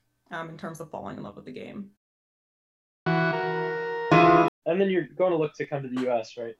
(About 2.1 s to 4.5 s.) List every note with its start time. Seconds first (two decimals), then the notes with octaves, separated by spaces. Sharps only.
3.06 E3 F#4
3.33 A#4
4.11 E3 G#3 F4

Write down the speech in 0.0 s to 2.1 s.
um, in terms of falling in love with the game